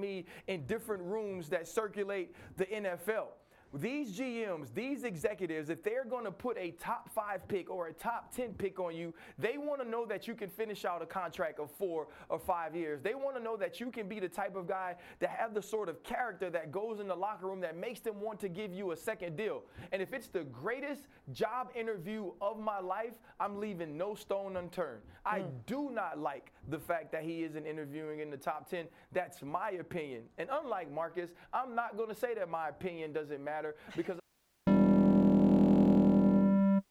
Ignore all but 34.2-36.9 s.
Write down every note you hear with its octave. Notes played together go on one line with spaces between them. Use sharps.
E1 G3